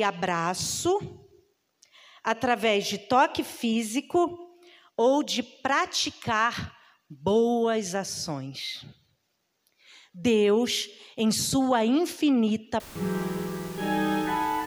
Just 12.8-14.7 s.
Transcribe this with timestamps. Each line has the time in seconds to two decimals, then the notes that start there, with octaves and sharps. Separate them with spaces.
12.95 E3 F#3 G#3 E4 G4
13.77 G3 D#4 A4 G#5
14.27 F#5 A5 B5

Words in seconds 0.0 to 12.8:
abraço, através de toque físico ou de praticar boas ações. Deus, em sua infinita